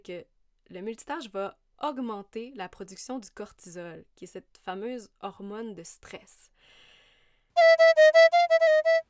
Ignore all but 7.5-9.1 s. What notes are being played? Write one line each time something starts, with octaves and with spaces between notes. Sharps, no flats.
F5
E5
E5
D#5
E5
F5
E5
E5
D#5
E5